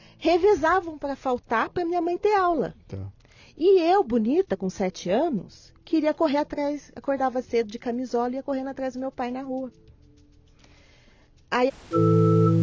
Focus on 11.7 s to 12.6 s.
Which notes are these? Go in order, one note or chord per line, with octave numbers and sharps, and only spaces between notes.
A2 E3 A4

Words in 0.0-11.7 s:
revezavam para faltar para minha mãe ter aula. Tá. E eu, bonita, com sete anos, queria correr atrás, acordava cedo de camisola e ia correndo atrás do meu pai na rua. Aí